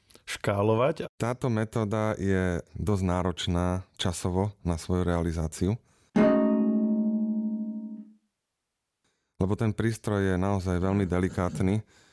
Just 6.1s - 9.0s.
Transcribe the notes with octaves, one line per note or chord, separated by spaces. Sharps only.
G#3 A3 C#4 D#4 F#4 D#5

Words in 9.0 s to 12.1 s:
lebo ten prístroj je naozaj veľmi delikátny.